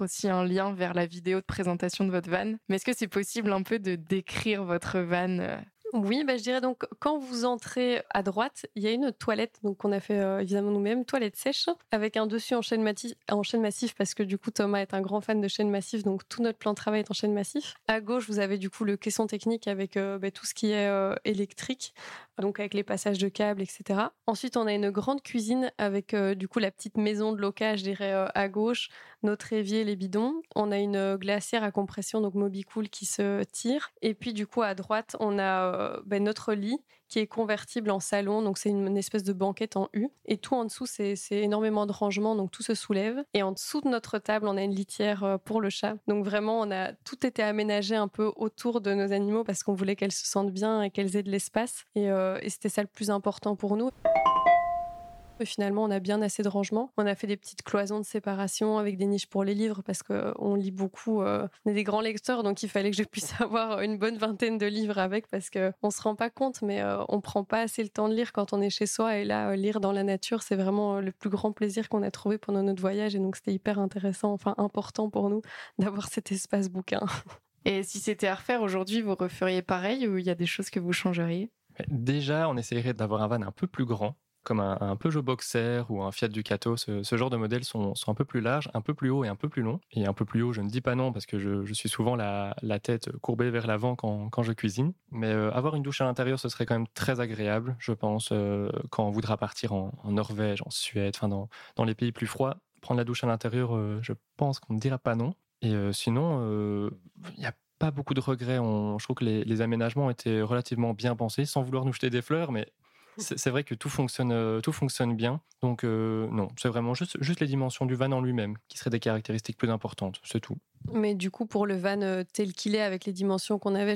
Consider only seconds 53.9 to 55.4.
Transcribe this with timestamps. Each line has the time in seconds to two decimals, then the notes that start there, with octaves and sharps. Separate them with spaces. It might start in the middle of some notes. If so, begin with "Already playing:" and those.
54.05 E5
54.15 G5
54.26 C6
54.36 C6
54.46 F5